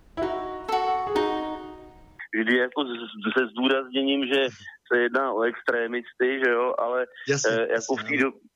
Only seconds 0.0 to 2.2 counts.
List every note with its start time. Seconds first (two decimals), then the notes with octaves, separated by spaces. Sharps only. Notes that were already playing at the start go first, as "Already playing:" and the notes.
0.17 E4
0.22 D#4 F#4
0.68 F#4 A4
1.07 G#4
1.15 D#4 F#4